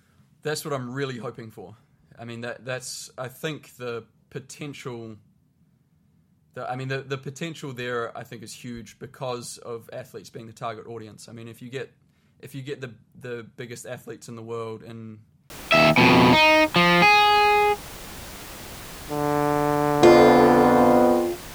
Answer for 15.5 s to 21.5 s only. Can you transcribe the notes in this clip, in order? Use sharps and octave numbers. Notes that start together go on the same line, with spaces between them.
D#2 E5
F2 B2
D#4
F3
G#4
D3
F2 B3 F4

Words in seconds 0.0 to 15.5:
That's what I'm really hoping for. I mean that that's I think the potential the, I mean the the potential there I think is huge because of athletes being the target audience. I mean if you get if you get the the biggest athletes in the world in